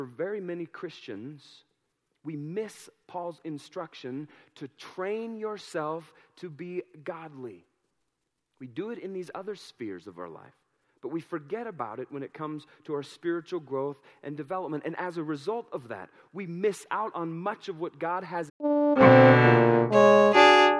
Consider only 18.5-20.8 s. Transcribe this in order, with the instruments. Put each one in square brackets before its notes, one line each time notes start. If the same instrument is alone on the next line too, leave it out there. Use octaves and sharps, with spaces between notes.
[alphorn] D4
[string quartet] B2 D3 [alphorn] C4
[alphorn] A#2
[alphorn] G#3 [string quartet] C#5
[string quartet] D4 G#4 [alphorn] F#4